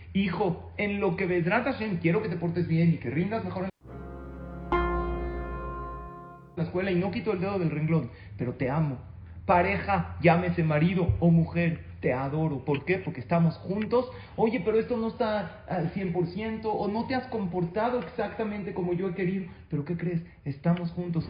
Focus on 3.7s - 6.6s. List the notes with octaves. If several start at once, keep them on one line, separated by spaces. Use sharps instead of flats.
C2 C#3 F3
A#1 F4 C6